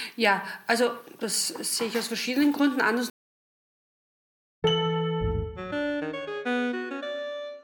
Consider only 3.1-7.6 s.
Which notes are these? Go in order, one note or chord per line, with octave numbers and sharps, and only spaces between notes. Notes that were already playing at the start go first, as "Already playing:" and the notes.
E3 A4 F#7
A1 D#2 G#2
F#3
D4
D#3
C#5
G#4
B3
F#4
C#4
D5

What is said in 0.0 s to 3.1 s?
Ja, also das sehe ich aus verschiedenen Gründen anders.